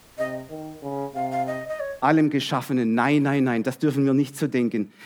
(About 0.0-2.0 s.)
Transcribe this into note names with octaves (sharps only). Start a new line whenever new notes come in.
C3 D#5
D#3
C#3
C3 F5
F5
D#5
D#5
C#5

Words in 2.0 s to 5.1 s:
allem Geschaffenen. Nein, nein, nein, das dürfen wir nicht so denken.